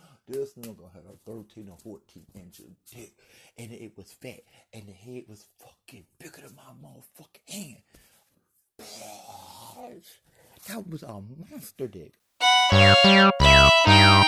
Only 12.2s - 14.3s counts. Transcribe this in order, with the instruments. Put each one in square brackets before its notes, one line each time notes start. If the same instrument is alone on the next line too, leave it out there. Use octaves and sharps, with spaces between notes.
[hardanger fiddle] F#5 B5
[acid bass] G2 [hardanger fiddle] C#5 F5
[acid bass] G3
[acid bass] C#2 [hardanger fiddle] E5 B5
[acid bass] G2 [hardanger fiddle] D#4 G5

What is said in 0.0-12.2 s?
This nigga had a 13 or 14 inch dick. And it was fat. And the head was fucking bigger than my motherfucking hand. That was a monster dick.